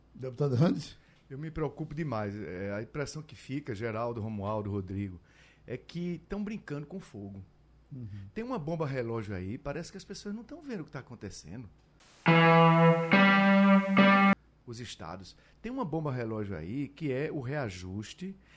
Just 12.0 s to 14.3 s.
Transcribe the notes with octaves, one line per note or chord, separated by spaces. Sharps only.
E3
G3
G3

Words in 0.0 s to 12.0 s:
Deputado Randes? Eu me preocupo demais. É, a impressão que fica, Geraldo, Romualdo, Rodrigo, é que estão brincando com fogo. Uhum. Tem uma bomba relógio aí, parece que as pessoas não estão vendo o que está acontecendo.